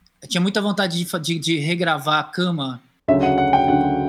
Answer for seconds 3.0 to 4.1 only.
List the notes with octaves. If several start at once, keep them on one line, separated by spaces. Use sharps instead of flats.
D2 C#3 F#3 E5
F#5
F#5
G5
D2 C#3 F#3 F#5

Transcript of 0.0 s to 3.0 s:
eu tinha muita vontade de, de, de regravar a Cama,